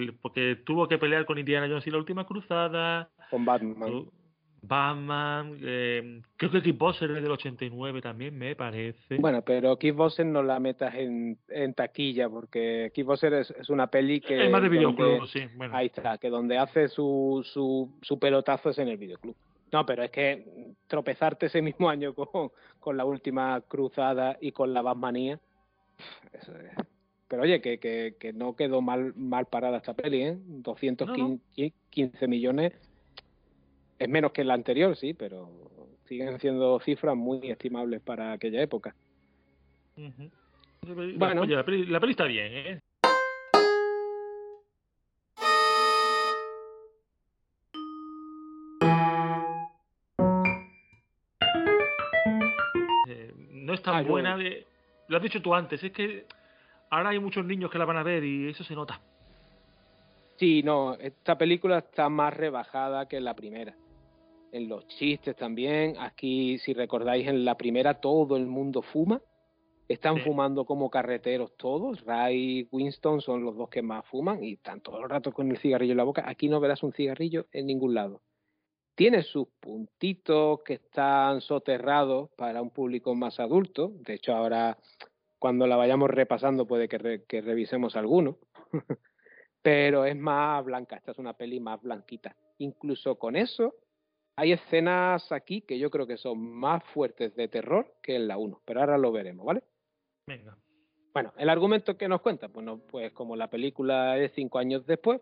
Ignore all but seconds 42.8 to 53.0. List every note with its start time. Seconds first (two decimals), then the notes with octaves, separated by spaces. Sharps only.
43.04 C5
43.54 G#4
45.39 A4 D#5
47.74 D#4
48.81 E3 E4 F4 B4 G#5
50.19 F#3
50.45 D7
51.42 F5
51.55 E4
51.67 G#4
51.80 D5
51.99 E6
52.13 E5
52.26 A3
52.41 D5
52.59 F6
52.75 F4
52.89 A#5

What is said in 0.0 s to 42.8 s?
porque tuvo que pelear con Indiana Jones y la última cruzada, Con Batman. Batman, eh, creo que Kickboxer es del 89 también, me parece. Bueno, pero Kickboxer no la metas en, en taquilla, porque Kickboxer es, es una peli que... es más de donde- videoclub, sí. Bueno, Ahí está, que donde hace su, su, su pelotazo es en el videoclub. No, pero es que tropezarte ese mismo año con, con la última cruzada y con la Batmanía. eso es- Pero oye, que, que, que no quedó mal, mal parada esta peli, ¿eh? 215 millones es menos que la anterior, sí, pero siguen siendo cifras muy estimables para aquella época. La, Bueno. oye, la, peli, la peli está bien, ¿eh?